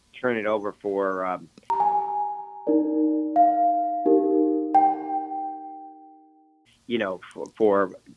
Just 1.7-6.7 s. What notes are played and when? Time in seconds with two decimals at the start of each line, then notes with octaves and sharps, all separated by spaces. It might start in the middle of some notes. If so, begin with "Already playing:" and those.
Already playing: G4 A#5
1.80 G#5
2.67 D#4 A#4 D5
3.36 F5
4.06 D#4 G4 A#4
4.75 G5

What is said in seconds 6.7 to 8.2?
you know for, for